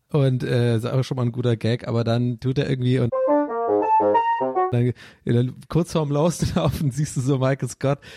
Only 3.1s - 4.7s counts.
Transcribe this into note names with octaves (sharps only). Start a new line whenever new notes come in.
C5
D4
A#3
G#2
A5
G#2
A#5
C3
F#4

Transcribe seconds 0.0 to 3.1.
Und äh, ist auch schon mal ein guter Gag, aber dann tut er irgendwie und